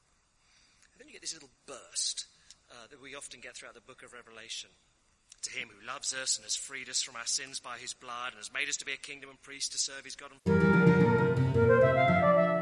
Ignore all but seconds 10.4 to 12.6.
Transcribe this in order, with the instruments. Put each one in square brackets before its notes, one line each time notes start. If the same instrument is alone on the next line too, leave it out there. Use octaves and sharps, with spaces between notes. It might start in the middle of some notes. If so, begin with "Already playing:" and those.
[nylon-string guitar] E3 G3 [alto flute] A#4
[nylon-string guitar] E3 G3
D3 F3
D3 F3
A#2 D3
C3
C3
[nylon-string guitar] A#2 [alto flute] A#4
[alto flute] C5
[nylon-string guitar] C3 [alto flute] E5
[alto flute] F5
[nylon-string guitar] D3 F3 [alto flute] E5
[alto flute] D5
E5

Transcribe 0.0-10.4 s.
And then you get this little burst uh, that we often get throughout the book of Revelation. To him who loves us and has freed us from our sins by his blood and has made us to be a kingdom and priest to serve his God and